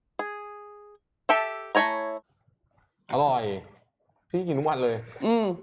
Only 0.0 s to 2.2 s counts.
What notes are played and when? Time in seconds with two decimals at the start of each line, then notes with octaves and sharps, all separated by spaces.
0.19 G#4
1.29 G4 A4 E5 A5
1.75 A3 E4 C#5 G#5 A#5